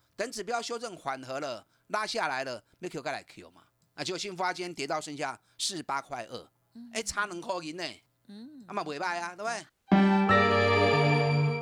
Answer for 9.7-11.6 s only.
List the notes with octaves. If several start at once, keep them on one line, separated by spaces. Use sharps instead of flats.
G3 G5 A5
G2 A#3 G#4 D5 E6 A#6 D7
D3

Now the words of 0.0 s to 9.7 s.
等指标修正缓和了，拉下来了，没 Q 该来 Q 嘛？啊，结果新发今天跌到剩下四十八块二，哎，差两块银呢，嗯，那么尾败啊，对不对？